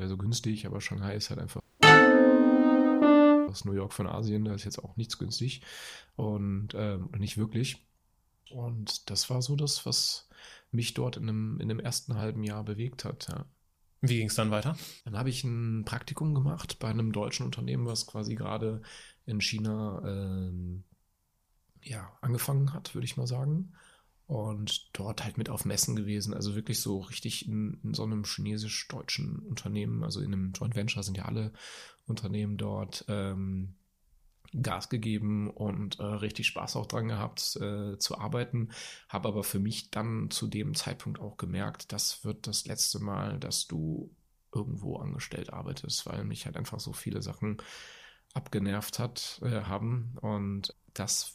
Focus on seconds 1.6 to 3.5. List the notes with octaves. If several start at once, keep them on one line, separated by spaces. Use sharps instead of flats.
B3 C4 D#4 A4 F#5
D4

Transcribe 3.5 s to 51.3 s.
das New York von Asien, da ist jetzt auch nichts günstig und äh, nicht wirklich. Und das war so das, was mich dort in einem, in einem ersten halben Jahr bewegt hat. Ja. Wie ging es dann weiter? Dann habe ich ein Praktikum gemacht bei einem deutschen Unternehmen, was quasi gerade in China ähm, ja, angefangen hat, würde ich mal sagen. Und dort halt mit auf Messen gewesen, also wirklich so richtig in, in so einem chinesisch-deutschen Unternehmen, also in einem Joint Venture sind ja alle Unternehmen dort ähm, Gas gegeben und äh, richtig Spaß auch dran gehabt äh, zu arbeiten. Habe aber für mich dann zu dem Zeitpunkt auch gemerkt, das wird das letzte Mal, dass du irgendwo angestellt arbeitest, weil mich halt einfach so viele Sachen abgenervt hat, äh, haben. Und das